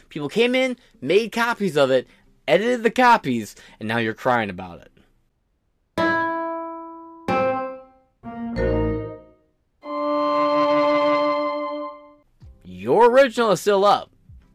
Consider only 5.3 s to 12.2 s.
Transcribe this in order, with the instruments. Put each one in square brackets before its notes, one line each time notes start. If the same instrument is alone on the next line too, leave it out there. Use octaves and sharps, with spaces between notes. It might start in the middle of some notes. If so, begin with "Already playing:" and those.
[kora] E4
C4
[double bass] A#3
[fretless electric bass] A1 [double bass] D#4 [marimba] F#4 A#4 C5
[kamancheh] D4 C6